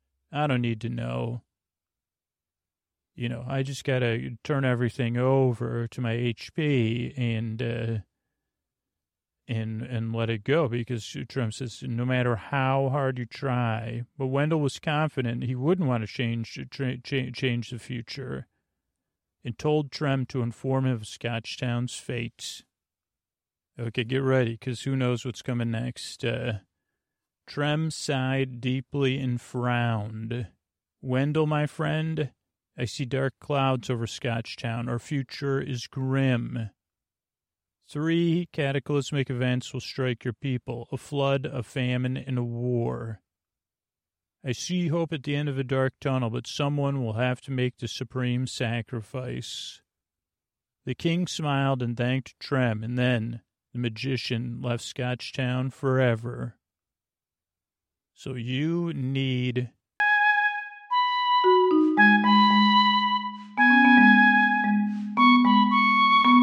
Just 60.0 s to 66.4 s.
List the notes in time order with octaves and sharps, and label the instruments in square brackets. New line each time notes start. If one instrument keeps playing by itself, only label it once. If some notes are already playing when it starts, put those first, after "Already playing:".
Already playing: [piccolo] G#5
B5
[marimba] F#4
D#4
[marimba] G#3 [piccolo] G#5
[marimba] G#3 [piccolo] B5
[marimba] G#3
[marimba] B3 [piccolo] G#5
[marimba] C#4
B3
G#3
G#3
[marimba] B3 [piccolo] C#6
[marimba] G#3 [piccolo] B5
[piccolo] C#6
[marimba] B3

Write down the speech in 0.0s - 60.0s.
I don't need to know. You know, I just got to turn everything over to my HP and, uh, and and let it go because Trem says no matter how hard you try. But Wendell was confident he wouldn't want to change tra- change the future, and told Trem to inform him of Scotchtown's fate. Okay, get ready because who knows what's coming next. Uh, Trem sighed deeply and frowned. Wendell, my friend, I see dark clouds over Scotchtown. Our future is grim. Three cataclysmic events will strike your people a flood, a famine, and a war. I see hope at the end of a dark tunnel, but someone will have to make the supreme sacrifice. The king smiled and thanked Trem, and then the magician left Scotchtown forever. So you need